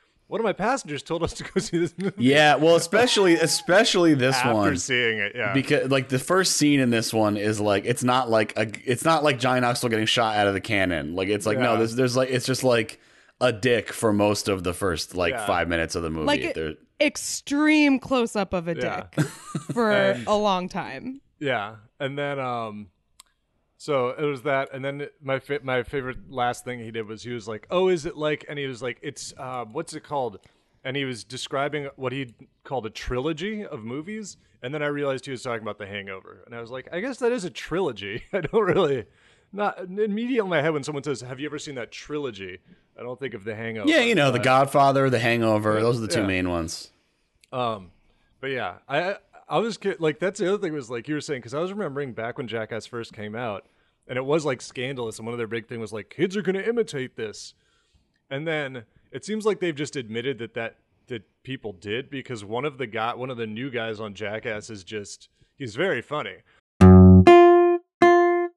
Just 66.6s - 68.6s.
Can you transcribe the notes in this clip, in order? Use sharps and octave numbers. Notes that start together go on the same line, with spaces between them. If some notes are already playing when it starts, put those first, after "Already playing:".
F#2
F4
F4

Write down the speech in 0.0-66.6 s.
one of my passengers told us to go see this movie. yeah. Well, especially especially this after one. seeing it, yeah, because like the first scene in this one is like it's not like a it's not like Johnny Knoxville getting shot out of the cannon. Like it's like no, there's there's like it's just like a dick for most of the first like Yeah. five minutes of the movie. Like There- extreme close up of a Yeah. dick for a long time. yeah, and then um, so it was that, and then my fa- my favorite last thing he did was he was like, oh, is it like, and he was like, it's um, what's it called? And he was describing what he called a trilogy of movies, and then I realized he was talking about The Hangover, and I was like, I guess that is a trilogy. I don't really. Not immediately in my head when someone says, "Have you ever seen that trilogy?" I don't think of The Hangover. yeah, you know, The Godfather, The Hangover, those are the two Yeah. main ones. Um, but yeah, I I was like that's the other thing was like you were saying because I was remembering back when Jackass first came out, and it was like scandalous, and one of their big thing was like kids are going to imitate this, and then it seems like they've just admitted that that that people did because one of the guy one of the new guys on Jackass is just he's very funny.